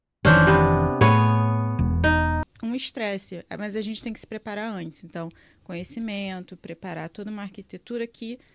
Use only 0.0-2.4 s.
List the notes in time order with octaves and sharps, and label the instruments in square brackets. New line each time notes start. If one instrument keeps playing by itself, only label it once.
[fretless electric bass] F1 D#3 E3 [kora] C#4 D4 C5
[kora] C3 B3
[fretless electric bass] A2 [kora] B3 G#4 C#5
[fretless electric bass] E1
[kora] D#4